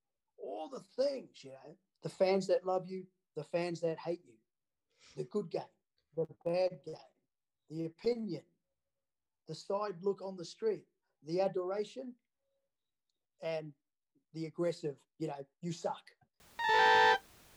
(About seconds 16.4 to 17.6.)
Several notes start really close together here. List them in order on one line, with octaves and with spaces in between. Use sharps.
A#5 A5 A4 B4 G5